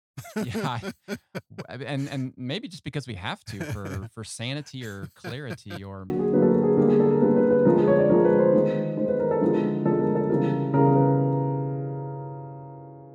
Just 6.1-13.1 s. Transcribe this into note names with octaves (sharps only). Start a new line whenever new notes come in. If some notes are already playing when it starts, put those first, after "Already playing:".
Already playing: D3 F#3 A#3 F#4
G#4
D3 F#3 A#3 B4
A4
A#4
G#4
D3 G3 A#3 G4
G#4
A4
A#4
D3 G3 A#3 B4
B4
B4
D3 F3 G#3 A#4
G#4
C#5
D5
D3 F3 G#3 A#4
B4
C5
D#3 G#3
D#3 G#3 C5
B4
A#4
A4
D3 F3 G#3 E4
D3 F3 G#3 A4
A#4
A4
C#3 E3 G3 A#4
C#3 E3 G3 A#4
B4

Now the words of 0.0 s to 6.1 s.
Yeah, W- and and maybe just because we have to for for sanity or clarity or